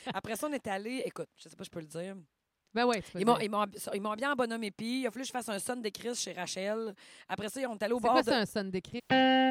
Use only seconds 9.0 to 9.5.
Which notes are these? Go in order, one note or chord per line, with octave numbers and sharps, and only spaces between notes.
C4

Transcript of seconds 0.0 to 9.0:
Après ça, on est allé. Écoute, je sais pas si je peux le dire. Ben ouais, Ils m'ont, dire. ils, m'ont, ils m'ont bien en bonhomme épi. Il a fallu que je fasse un son de Chris chez Rachel. Après ça, on est allé au C'est bord quoi, de. c'est un son de Christ?